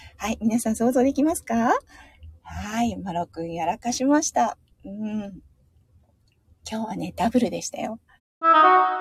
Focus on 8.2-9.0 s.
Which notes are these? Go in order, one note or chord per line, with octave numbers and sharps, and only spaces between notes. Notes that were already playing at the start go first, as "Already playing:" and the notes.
E4
D#4
F#4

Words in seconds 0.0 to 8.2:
はい。皆さん想像できますか？はい。マロくんやらかしました。うん。今日はね、ダブルでしたよ。